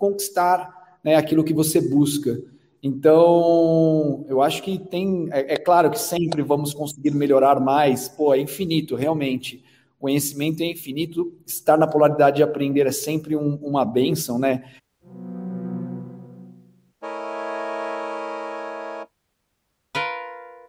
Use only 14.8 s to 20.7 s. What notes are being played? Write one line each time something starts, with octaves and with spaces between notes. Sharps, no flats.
C3 F3 F#3 B3
A3 E4 A#4 C#5 D#5 G#5
F4 A#4 B4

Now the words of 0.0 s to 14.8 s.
conquistar né, aquilo que você busca. Então, eu acho que tem. É, é, claro que sempre vamos conseguir melhorar mais, pô, é infinito, realmente. Conhecimento é infinito, estar na polaridade de aprender é sempre um, uma benção, né?